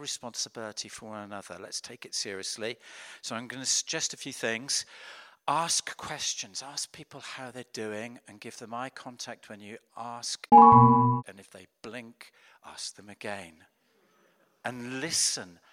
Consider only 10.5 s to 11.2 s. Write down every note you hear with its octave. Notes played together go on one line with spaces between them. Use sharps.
A#3 G#5
B5
C#6
B2 B5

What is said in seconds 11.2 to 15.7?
And if they blink, ask them again and listen.